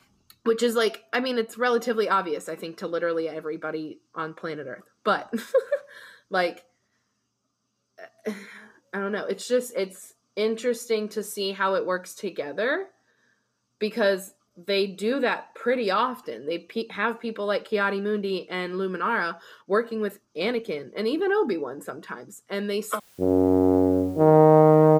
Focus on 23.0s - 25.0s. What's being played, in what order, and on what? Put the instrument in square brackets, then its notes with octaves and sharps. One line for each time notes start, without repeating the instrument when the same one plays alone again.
[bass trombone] F#2
D#3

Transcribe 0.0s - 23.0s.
Which is like i mean it's relatively obvious i think to literally everybody on planet earth. But like i don't know. It's just it's interesting to see how it works together because they do that pretty often they pe- have people like Ki-Adi-Mundi and Luminara working with Anakin and even Obi-Wan sometimes and they uh-huh.